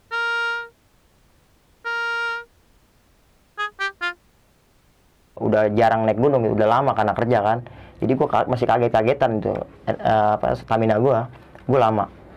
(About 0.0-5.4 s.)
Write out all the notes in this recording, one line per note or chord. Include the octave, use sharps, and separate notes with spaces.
A#4
A#4
G#4
G4
F4